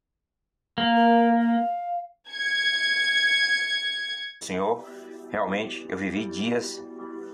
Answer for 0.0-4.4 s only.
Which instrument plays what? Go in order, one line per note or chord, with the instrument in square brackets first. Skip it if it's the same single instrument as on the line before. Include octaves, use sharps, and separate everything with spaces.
[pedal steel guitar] A#3
[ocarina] A#4
F5
[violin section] G#6 C#7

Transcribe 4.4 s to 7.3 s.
Senhor, realmente eu vivi dias